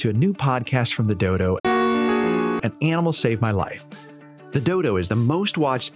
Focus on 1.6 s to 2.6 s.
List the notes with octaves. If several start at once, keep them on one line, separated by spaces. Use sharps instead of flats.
A#3 F#4
D4
G#4
F3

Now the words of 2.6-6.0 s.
An Animal Saved My Life. The Dodo is the most watched